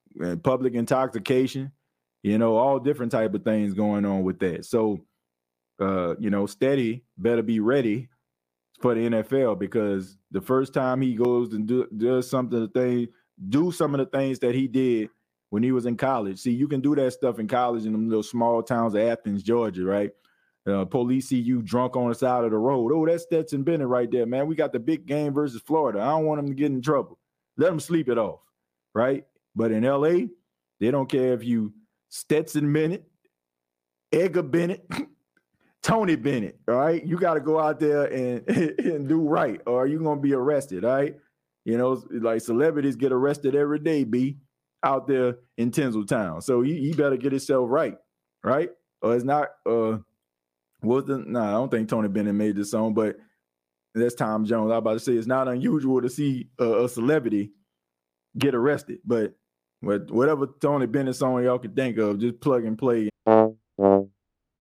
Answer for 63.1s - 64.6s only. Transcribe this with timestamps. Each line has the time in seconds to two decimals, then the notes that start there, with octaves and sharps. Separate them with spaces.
63.26 A2
63.80 G2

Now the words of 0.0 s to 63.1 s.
uh, public intoxication, you know, all different type of things going on with that. So, uh, you know, steady better be ready for the NFL because the first time he goes and do, does something, the thing, do some of the things that he did when he was in college. See, you can do that stuff in college in them little small towns of Athens, Georgia, right? Uh, police see you drunk on the side of the road. Oh, that's Stetson Bennett right there, man. We got the big game versus Florida. I don't want him to get in trouble. Let him sleep it off, right? But in LA, they don't care if you Stetson Bennett, Edgar Bennett, Tony Bennett, all right? You got to go out there and, and do right, or you're going to be arrested, all right? You know, like celebrities get arrested every day, B out there in Tinseltown. So he, he better get himself right, right? Or it's not uh wasn't no, nah, I don't think Tony Bennett made this song, but that's Tom Jones. I was about to say it's not unusual to see a, a celebrity get arrested, but whatever Tony Bennett song y'all can think of, just plug and play.